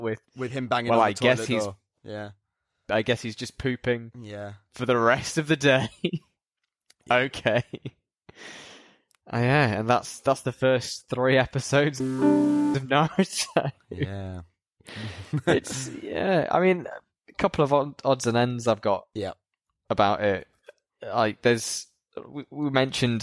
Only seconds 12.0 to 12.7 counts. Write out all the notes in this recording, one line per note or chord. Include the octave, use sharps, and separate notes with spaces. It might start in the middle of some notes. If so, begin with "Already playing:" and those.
Already playing: C3
G3 D4